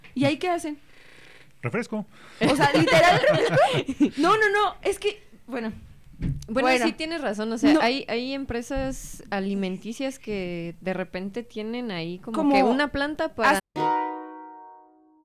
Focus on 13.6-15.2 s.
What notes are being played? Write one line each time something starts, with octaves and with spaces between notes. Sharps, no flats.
D#4 F#4 A#4 B4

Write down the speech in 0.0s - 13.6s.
¿Y ahí qué hacen? Refresco. O sea, literal. no, no, no. Es que, bueno. Bueno, Bueno. sí tienes razón, o sea, No. hay, hay empresas alimenticias que de repente tienen ahí como, Como, que una planta para,